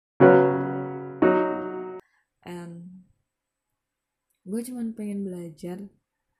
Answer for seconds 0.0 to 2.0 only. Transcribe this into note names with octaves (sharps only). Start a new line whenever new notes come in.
C#3 F#3 C#4 F#4 B4
F#3 D#4 F#4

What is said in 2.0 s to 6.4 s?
And gue cuma pengen belajar